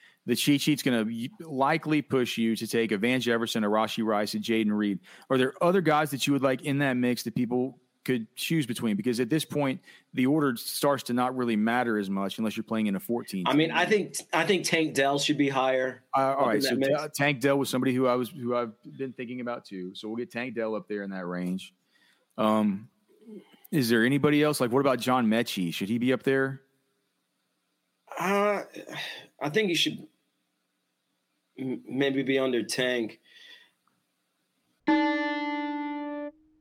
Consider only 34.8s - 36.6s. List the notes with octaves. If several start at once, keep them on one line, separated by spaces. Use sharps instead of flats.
D4 D#4